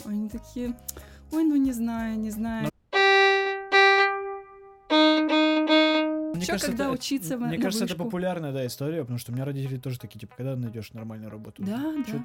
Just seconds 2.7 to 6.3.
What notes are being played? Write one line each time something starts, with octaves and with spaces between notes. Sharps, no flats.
G4
G4
D#4
D#4
D#4